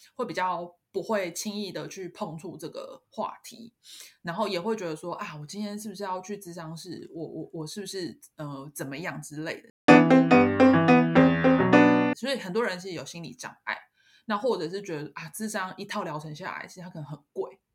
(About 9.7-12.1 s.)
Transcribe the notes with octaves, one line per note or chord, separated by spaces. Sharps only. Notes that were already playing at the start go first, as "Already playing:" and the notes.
E3 B3 D4
C4
G2 B3
C4
E3
B3
E2 C4
C4
B2 F#3
B3 D4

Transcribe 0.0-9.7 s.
会比较。不会轻易的去碰触这个话题，然后也会觉得说啊，我今天是不是要去咨商室？我我我是不是呃怎么样之类的？